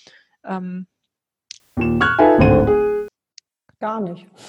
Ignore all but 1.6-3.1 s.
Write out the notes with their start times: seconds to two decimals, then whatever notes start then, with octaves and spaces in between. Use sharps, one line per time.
1.77 D#2 A#2 E7
2.00 C#6 F6 F#6 G#6
2.19 D#4 F4 A4 B4 E5 G#5
2.38 D1 G#1 D3 C5 D#7
2.67 G#4